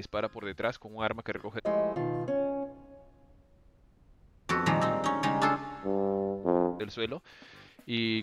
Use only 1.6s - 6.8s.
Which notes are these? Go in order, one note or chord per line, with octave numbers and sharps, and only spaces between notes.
F3 G#3 A3 E4 G4 D#5
B2 D#3 F4
C#4
F2 B3 F#4 A4
A#2 D#3 F3 G3 G#3 A#3
C4 D#4
C#4 D#4
C#3 G3 G#3 D#4 G#4
D4 F4 G#4 A4 C5
G2
F2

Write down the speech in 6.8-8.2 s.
del suelo y